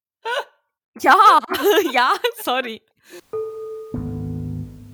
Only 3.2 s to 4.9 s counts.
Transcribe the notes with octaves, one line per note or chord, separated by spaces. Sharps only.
A4
G#1 D2 B3